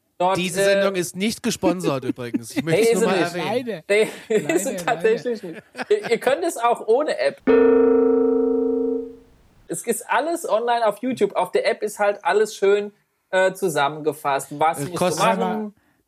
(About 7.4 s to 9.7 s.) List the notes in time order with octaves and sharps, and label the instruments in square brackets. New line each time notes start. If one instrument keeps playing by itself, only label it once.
[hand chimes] C4 A4 A#4